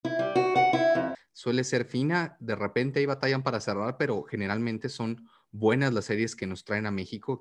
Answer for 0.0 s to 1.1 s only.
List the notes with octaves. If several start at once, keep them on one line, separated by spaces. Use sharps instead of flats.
E4
G3
F#4
F#5
E4
F2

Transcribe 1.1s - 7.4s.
suele ser fina, de repente hay batallan para cerrar, pero generalmente son buenas las series que nos traen a México.